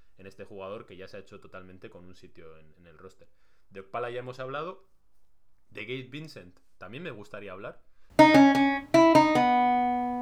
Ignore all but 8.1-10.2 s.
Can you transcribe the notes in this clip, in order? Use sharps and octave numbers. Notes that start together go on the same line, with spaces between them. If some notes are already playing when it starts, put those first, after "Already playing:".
D#4
C#4
C#4
E4
D#4
B3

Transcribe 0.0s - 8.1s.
en este jugador que ya se ha hecho totalmente con un sitio en, el roster. De Okpala ya hemos hablado, de Gabe Vincent también me gustaría hablar,